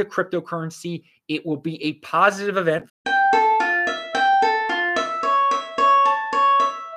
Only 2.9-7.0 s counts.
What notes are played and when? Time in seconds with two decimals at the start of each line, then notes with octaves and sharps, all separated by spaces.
3.06 G5
3.33 A4
3.60 F4
3.87 E5
4.15 G5
4.42 A4
4.69 F4
4.96 E5
5.23 C#5
5.51 E5
5.78 C#5
6.05 A5
6.33 C#5
6.60 E5